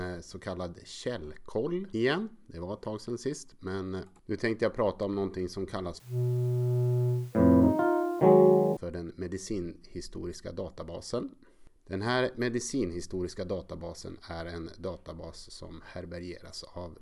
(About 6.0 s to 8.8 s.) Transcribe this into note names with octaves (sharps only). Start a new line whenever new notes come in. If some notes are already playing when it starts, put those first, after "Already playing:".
B2
F2 A2 B4
D#4
F4
D#3 F#3 G#3 F#4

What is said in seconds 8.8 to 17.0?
för den medicinhistoriska databasen. Den här medicinhistoriska databasen är en databas som härbärgeras av